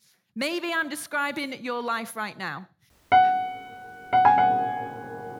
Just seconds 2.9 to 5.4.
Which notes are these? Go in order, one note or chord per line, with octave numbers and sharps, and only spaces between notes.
F#5
F#5
G#5
F#5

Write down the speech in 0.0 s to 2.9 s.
Maybe I'm describing your life right now.